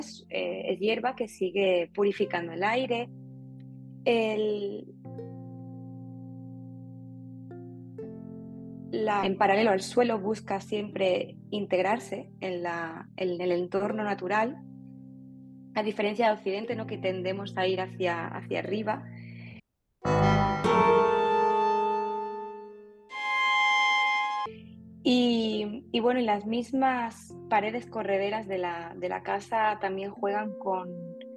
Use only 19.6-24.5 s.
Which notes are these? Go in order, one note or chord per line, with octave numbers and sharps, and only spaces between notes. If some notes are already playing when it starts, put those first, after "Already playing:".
G#1 F#4 B4
G3
G#3 A3 A#4 A5
G#5 C6